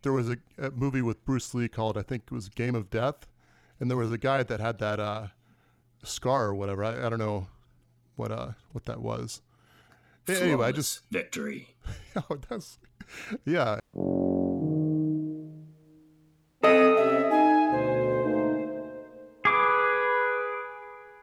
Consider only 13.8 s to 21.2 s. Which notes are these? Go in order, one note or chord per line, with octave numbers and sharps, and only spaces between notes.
F#1
D#3
C4 A4 D#5 D#6
C3 C#4 E5
D#4 G#5
D2 B2 C5
A3 A#3 D#4
G#4 B4 D6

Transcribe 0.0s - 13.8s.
There was a, a, movie with Bruce Lee called I think it was Game of Death, and there was a guy that had that uh, scar or whatever. I, I don't know what uh what that was. Flawless anyway, I just victory. oh, that's yeah.